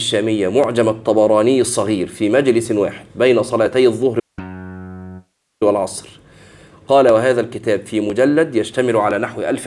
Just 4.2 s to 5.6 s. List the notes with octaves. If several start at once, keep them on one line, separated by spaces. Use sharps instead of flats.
F#2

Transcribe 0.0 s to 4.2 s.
الشامية معجم الطبراني الصغير في مجلس واحد بين صلاتي الظهر